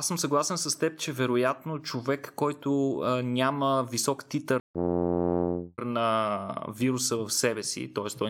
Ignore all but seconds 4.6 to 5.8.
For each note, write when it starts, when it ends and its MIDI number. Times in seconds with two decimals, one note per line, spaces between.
4.76 5.64 41